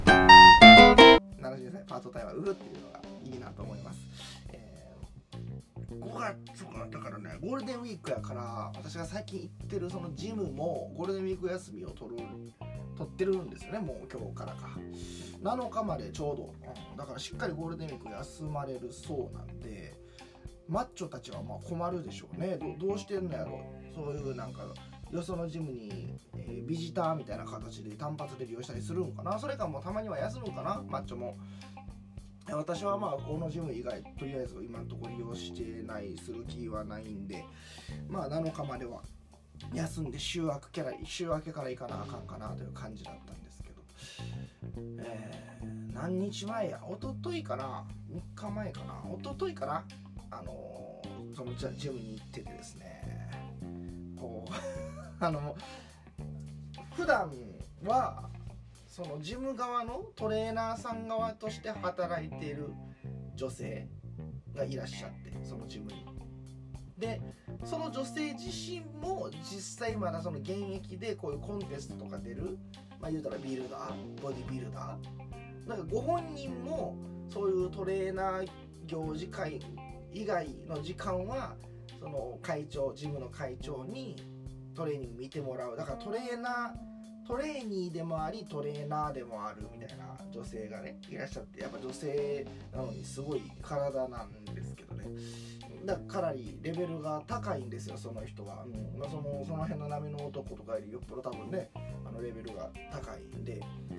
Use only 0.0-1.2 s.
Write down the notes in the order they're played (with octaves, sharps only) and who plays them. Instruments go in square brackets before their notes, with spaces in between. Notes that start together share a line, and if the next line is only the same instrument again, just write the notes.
[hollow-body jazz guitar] F#2 G5
[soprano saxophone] A#5
[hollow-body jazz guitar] A2 [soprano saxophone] F5
[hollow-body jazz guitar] G#3 B3
[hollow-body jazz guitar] C4 E4 [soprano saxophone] A#4